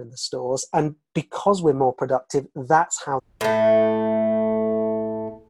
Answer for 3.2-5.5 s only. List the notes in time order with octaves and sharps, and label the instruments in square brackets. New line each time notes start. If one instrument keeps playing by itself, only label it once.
[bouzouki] A2 A3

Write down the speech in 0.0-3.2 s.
in the stores, and because we're more productive, that's how